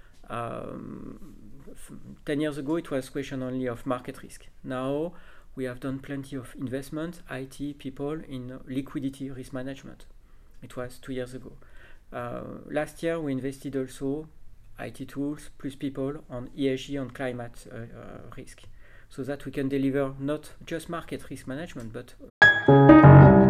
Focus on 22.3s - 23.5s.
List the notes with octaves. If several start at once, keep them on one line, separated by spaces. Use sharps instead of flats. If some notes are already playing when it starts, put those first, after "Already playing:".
G#6
C#3
D#4
F#1
C2